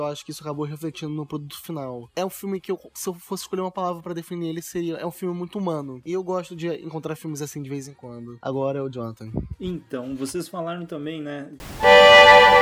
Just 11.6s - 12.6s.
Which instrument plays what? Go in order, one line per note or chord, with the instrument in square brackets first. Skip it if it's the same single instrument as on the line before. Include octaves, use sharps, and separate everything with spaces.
[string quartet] B4 D5 G5 A5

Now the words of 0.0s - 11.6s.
Eu acho que isso acabou refletindo no produto final. É um filme que eu, se eu fosse escolher uma palavra para definir ele, seria é um filme muito humano. E eu gosto de encontrar filmes assim de vez em quando. Agora é o Jonathan. Então, vocês falaram também, né?